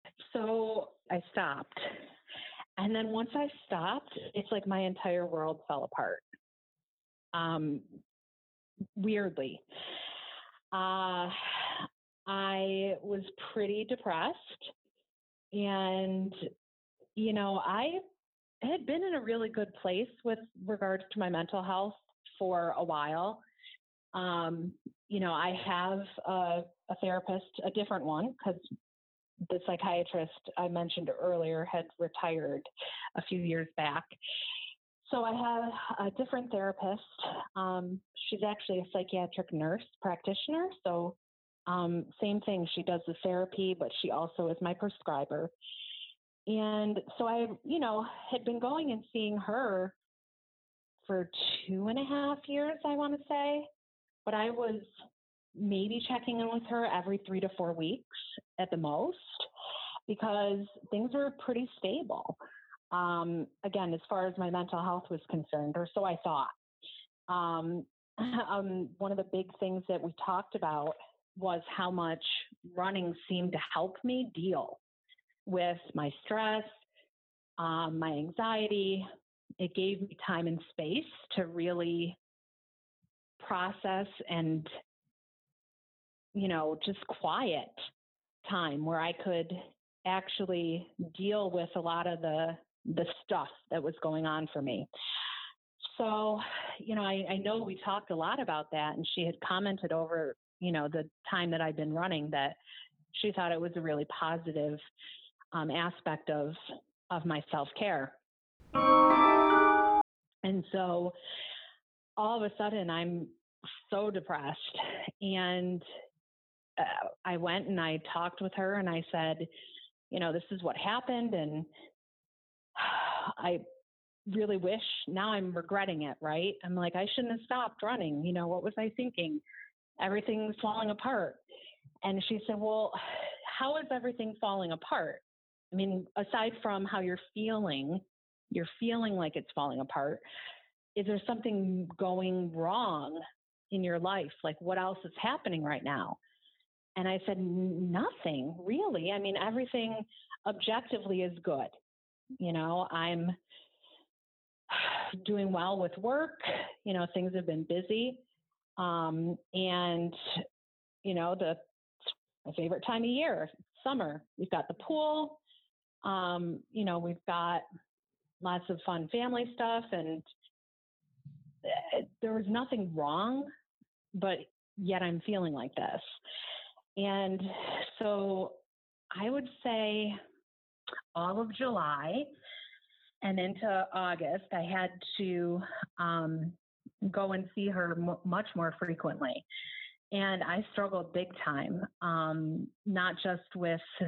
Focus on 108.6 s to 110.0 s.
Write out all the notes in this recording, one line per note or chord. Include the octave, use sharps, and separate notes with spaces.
C4 D#4 C#6
E4 G4 A4 D6
G#4 F#6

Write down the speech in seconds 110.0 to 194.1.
And so, all of a sudden, I'm so depressed, and uh, I went and I talked with her, and I said, you know, this is what happened. And I really wish now I'm regretting it, right? I'm like, I shouldn't have stopped running. You know, what was I thinking? Everything's falling apart. And she said, Well, how is everything falling apart? I mean, aside from how you're feeling, you're feeling like it's falling apart. Is there something going wrong in your life? Like, what else is happening right now? And I said, nothing really. I mean, everything objectively is good. You know, I'm doing well with work. You know, things have been busy. Um, and, you know, the my favorite time of year, summer. We've got the pool. Um, you know, we've got lots of fun family stuff, and eh, there was nothing wrong, but yet I'm feeling like this. And so I would say all of July and into August, I had to um, go and see her m- much more frequently. And I struggled big time, um, not just with,